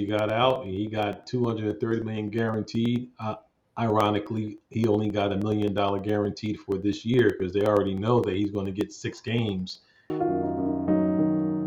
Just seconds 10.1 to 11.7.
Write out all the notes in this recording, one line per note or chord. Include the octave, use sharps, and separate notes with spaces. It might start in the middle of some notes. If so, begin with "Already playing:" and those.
Already playing: D#3 F#4
F4
F#2
D#4
F#2
D#4
F#3 D#4
D#3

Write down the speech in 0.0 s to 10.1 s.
He got out. He got 230 million guaranteed. Uh, ironically, he only got a million dollar guaranteed for this year because they already know that he's going to get six games